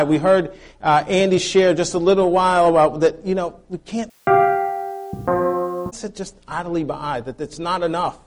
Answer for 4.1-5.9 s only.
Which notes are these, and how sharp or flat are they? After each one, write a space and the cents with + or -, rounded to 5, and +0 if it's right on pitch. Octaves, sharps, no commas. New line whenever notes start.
G4 +0 F5 +0
F3 +30 C4 +15